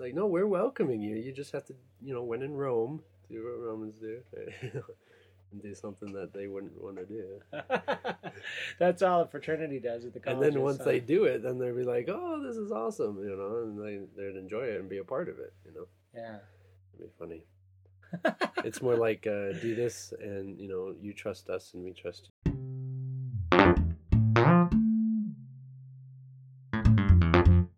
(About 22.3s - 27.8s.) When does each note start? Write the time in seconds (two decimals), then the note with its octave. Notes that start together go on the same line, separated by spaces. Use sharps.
22.46 C3
23.40 E2
23.52 F2
23.59 G2
23.65 F2
23.77 E2
24.12 A2
24.36 A#2
24.48 F3
24.72 A3
25.31 C3
26.73 A2
26.85 A2
26.97 G2
27.09 F2
27.21 E2
27.33 F2
27.45 F2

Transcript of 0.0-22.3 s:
like, no, we're welcoming you. You just have to, you know, when in Rome, do what Romans do, and do something that they wouldn't want to do. That's all a fraternity does at the college. And then once they do it, then they'll be like, "Oh, this is awesome," you know, and they they'd enjoy it and be a part of it. You know, yeah. it'd be funny. It's more like uh, do this, and you know, you trust us and we trust